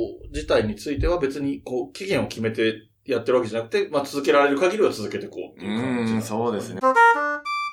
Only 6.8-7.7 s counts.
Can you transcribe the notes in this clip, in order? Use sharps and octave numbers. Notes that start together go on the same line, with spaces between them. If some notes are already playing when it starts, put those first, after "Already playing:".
C4
A#4
D4
D6